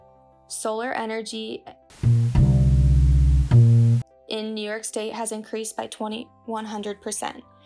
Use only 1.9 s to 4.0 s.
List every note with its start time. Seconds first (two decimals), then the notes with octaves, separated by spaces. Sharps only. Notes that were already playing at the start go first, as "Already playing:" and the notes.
2.03 A#2
2.35 C2 D3
3.51 A#2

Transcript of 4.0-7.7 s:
in New York State has increased by 2100%.